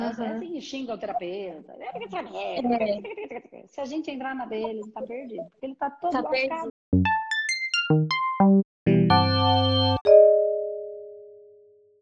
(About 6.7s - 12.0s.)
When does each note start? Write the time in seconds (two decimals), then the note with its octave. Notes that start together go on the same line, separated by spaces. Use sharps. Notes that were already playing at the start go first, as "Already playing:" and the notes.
6.93 F#2
7.05 A5
7.31 A6
7.49 C7
7.74 F6
7.90 D#3
8.11 C6
8.40 G3
8.86 B2 E3 G3
9.10 G2 C4 C5 F#5 A5 D6
10.05 G#4 D5 D#5